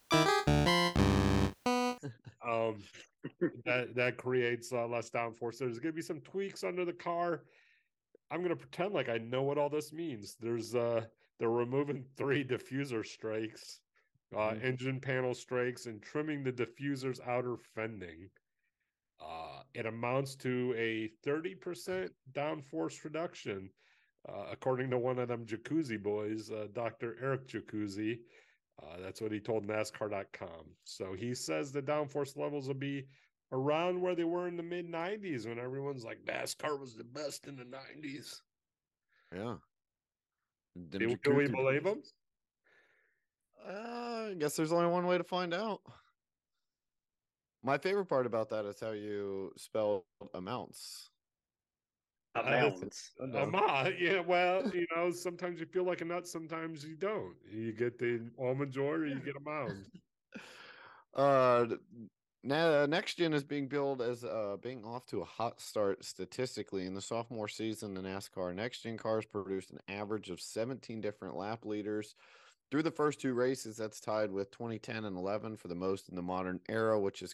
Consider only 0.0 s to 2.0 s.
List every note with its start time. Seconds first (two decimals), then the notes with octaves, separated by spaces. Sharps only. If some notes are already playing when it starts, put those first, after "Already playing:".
0.11 D#3 E4 D6
0.26 G4 G#4
0.47 D2 D3
0.66 F3 B5 C6
0.96 C#2 G2
1.66 B3